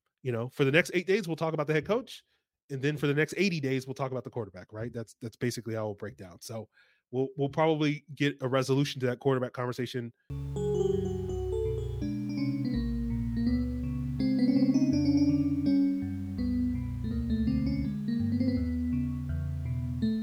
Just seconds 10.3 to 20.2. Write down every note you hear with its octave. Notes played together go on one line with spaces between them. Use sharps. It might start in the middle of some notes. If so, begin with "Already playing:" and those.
Already playing: C#2 C#3 A4
F#3 G#4
F#4
G4
G2
F#4
C2 F#4
A4
B2
G#4
G#3 D4
D4
C3 C#4
B3
A#1 A#3
A#2
A#3
C#2 B3
C#3
G#3 C4
B3
C#4
C#3 C4
D#4
F2 D4
C#4
D4
D3
G3 C#4
F#2
C2 B3
B2
A3
D2 A#3
A3
D3 C4
C#4
G#3
A#3
G2
B3
C4
B3
D#2
C#3
E2
B2
A3